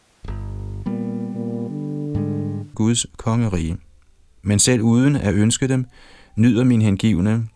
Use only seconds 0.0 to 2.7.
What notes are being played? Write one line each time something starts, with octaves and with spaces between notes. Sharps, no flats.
D1 G1
A#2 G3 B3
A#2
D3
G#2 G3 G#3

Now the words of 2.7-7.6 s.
Guds kongerige. Men selv uden at ønske dem, nyder min hengivne,